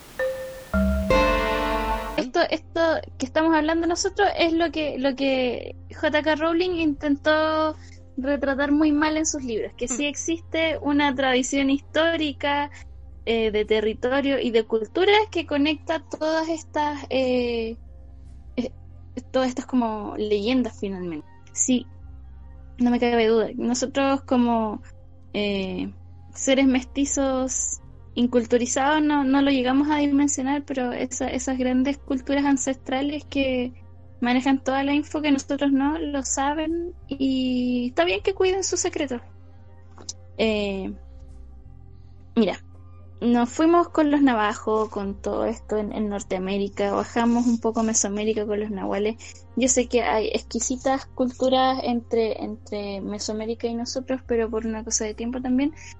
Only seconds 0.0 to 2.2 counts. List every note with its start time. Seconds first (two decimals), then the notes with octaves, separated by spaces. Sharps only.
0.19 C5
0.74 C#2 G3
1.10 F#1 A3 A#3 D4 C5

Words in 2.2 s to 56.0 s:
Esto, esto que estamos hablando nosotros es lo que, lo que J.K. Rowling intentó retratar muy mal en sus libros, que sí existe una tradición histórica eh, de territorio y de cultura que conecta todas estas, eh, eh, todas estas como leyendas finalmente. Sí, no me cabe duda. Nosotros como eh, seres mestizos inculturizados no, no lo llegamos a dimensionar, pero esa- esas grandes culturas ancestrales que manejan toda la info que nosotros no lo saben y está bien que cuiden sus secretos. Eh, mira, nos fuimos con los navajos, con todo esto en, en Norteamérica, bajamos un poco a Mesoamérica con los nahuales. Yo sé que hay exquisitas culturas entre, entre Mesoamérica y nosotros, pero por una cosa de tiempo también